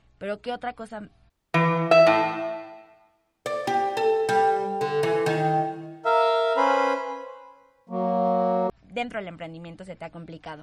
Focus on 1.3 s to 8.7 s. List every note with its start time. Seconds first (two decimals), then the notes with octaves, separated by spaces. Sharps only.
1.54 E3
1.91 E5
2.07 A2
3.46 D5
3.67 G4
3.97 A4
4.29 G3
4.81 D3
5.03 E3
5.26 D#3
6.05 A#4 E5 F5
6.57 C#4 B4 C5 B5
7.89 F#3 A#3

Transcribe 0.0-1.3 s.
pero ¿qué otra cosa